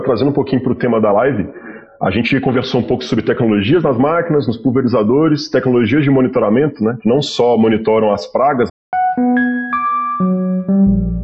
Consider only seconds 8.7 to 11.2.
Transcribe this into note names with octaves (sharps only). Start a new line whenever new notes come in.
F#5
B3
G#6
D6
F#3
G3
A#1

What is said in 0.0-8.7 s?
trazendo um pouquinho para o tema da live, a gente conversou um pouco sobre tecnologias nas máquinas, nos pulverizadores, tecnologias de monitoramento, né, que não só monitoram as pragas,